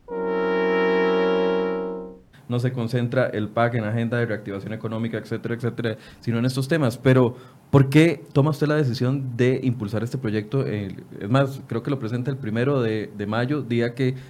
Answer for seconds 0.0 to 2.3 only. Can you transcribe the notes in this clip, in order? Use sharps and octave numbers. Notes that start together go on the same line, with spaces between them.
F#3 C4 C#4 E4 A#4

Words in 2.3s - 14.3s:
no se concentra el PAC en agenda de reactivación económica, etcétera, etcétera, sino en estos temas. Pero ¿Por qué toma usted la decisión de impulsar este proyecto? es más, creo que lo presenta el primero de, mayo, día que